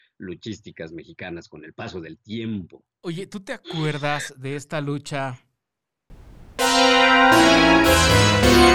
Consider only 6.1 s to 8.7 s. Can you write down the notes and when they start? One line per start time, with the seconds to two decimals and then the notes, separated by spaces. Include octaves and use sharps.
6.59 C4 B4 F5 G5 A#5
7.31 A#1 C#4 E4 G#5 A#5
7.84 E2 C5 E6 F#6 G#6 D7
8.07 D2 G#2 B4 B5 E6
8.42 C#2 B3 F4 F#4 C5 C#7